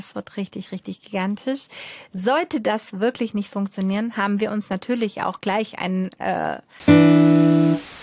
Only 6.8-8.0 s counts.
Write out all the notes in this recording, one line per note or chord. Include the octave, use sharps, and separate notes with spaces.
E3 D4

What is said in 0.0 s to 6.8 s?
Es wird richtig, richtig gigantisch. Sollte das wirklich nicht funktionieren, haben wir uns natürlich auch gleich eine äh,